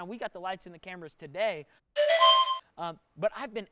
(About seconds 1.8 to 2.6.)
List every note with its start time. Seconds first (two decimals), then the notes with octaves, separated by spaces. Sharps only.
1.97 D5
2.08 E5
2.20 C6